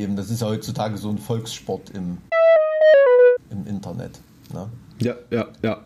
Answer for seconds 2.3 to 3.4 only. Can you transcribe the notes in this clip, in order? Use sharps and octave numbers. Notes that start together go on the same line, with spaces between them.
E5
D#5
D#5
C#5
B4
B4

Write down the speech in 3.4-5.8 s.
im Internet. Ne? Ja, ja, ja.